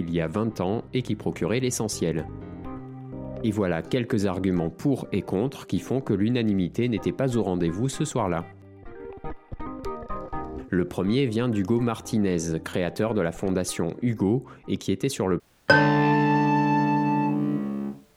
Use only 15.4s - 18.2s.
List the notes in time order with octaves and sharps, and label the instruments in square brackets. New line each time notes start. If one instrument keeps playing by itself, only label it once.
[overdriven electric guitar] C#2 [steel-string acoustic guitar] D3 [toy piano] C#5 [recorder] A5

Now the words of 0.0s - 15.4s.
il y a 20 ans et qui procuraient l'essentiel. Et voilà quelques arguments pour et contre qui font que l'unanimité n'était pas au rendez-vous ce soir-là. Le premier vient d'Hugo Martinez, créateur de la fondation Hugo et qui était sur le